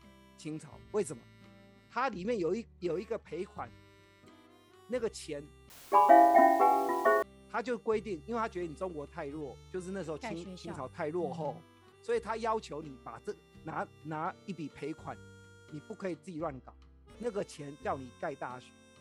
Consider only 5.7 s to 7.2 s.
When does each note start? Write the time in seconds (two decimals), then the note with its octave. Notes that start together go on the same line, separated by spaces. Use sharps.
5.92 G4 G#4 D5 G#5 B5 D6
6.09 C#4 E4 C#5 E5 F5 G#5
6.35 C#4 F4 E5 G5
6.60 G4 B4 F#5 G#5
6.89 F4
7.05 G#4 C5 E5 C#6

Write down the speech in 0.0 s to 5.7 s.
清朝。为什么？它里面有一有一个赔款，那个钱